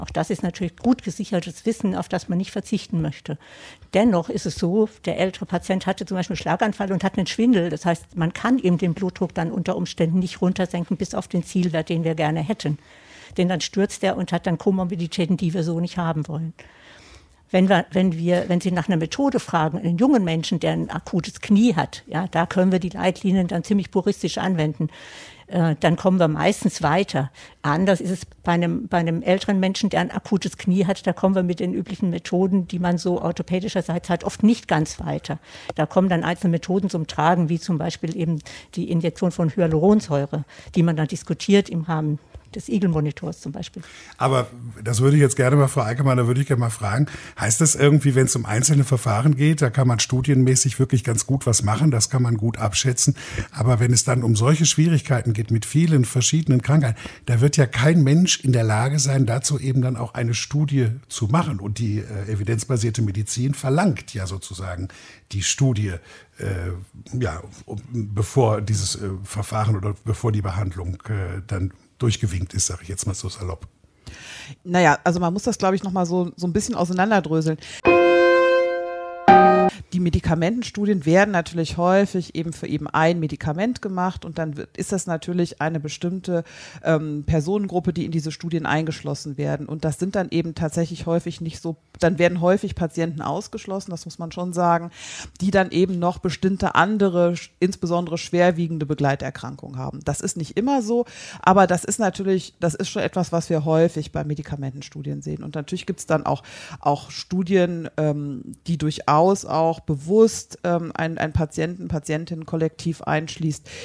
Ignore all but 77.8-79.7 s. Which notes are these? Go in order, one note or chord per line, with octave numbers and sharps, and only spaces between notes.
F4 C5 D#7
F#3 D#5 G5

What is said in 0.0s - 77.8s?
Auch das ist natürlich gut gesichertes Wissen, auf das man nicht verzichten möchte. Dennoch ist es so, der ältere Patient hatte zum Beispiel Schlaganfall und hat einen Schwindel. Das heißt, man kann eben den Blutdruck dann unter Umständen nicht runtersenken bis auf den Zielwert, den wir gerne hätten. Denn dann stürzt er und hat dann Komorbiditäten, die wir so nicht haben wollen. Wenn wir, wenn wir, wenn Sie nach einer Methode fragen, einen jungen Menschen, der ein akutes Knie hat, ja, da können wir die Leitlinien dann ziemlich puristisch anwenden. Äh, dann kommen wir meistens weiter. Anders ist es bei einem, bei einem älteren Menschen, der ein akutes Knie hat, da kommen wir mit den üblichen Methoden, die man so orthopädischerseits hat, oft nicht ganz weiter. Da kommen dann einzelne Methoden zum Tragen, wie zum Beispiel eben die Injektion von Hyaluronsäure, die man dann diskutiert im Rahmen des Eagle-Monitors zum Beispiel. Aber das würde ich jetzt gerne mal, Frau Eickemann, da würde ich gerne mal fragen, heißt das irgendwie, wenn es um einzelne Verfahren geht, da kann man studienmäßig wirklich ganz gut was machen, das kann man gut abschätzen, aber wenn es dann um solche Schwierigkeiten geht mit vielen verschiedenen Krankheiten, da wird ja kein Mensch in der Lage sein, dazu eben dann auch eine Studie zu machen und die äh, evidenzbasierte Medizin verlangt ja sozusagen die Studie, äh, ja, bevor dieses äh, Verfahren oder bevor die Behandlung äh, dann durchgewinkt ist, sage ich jetzt mal so salopp. Naja, also man muss das, glaube ich, nochmal so, so ein bisschen auseinanderdröseln.